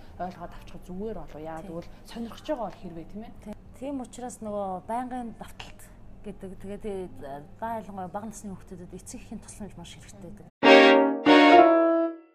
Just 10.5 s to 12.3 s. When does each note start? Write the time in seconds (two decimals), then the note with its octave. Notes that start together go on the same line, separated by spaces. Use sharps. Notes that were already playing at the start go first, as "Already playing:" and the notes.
10.63 A#3 C#4 D#4 G4 A#4 C#5
11.26 D4 D#4 F#4 A#4 C#5 F5
11.52 F4
11.58 E4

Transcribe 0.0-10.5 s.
ойлгоод авчих зүгээр болов яа тэгвэл сонирхож байгаа бол хэрвээ тийм ээ. Тийм учраас нөгөө байнгын давталт гэдэг тэгээд даа ялангуяа бага насны хүүхдүүдэд эцэг эхийн тусламж маш хэрэгтэй гэдэг.